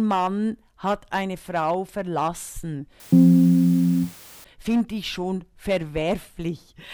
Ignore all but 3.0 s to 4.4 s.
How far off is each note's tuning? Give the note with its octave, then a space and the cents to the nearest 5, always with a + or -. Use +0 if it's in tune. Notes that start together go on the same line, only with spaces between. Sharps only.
F3 +0 C4 +0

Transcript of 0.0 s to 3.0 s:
Mann hat eine Frau verlassen,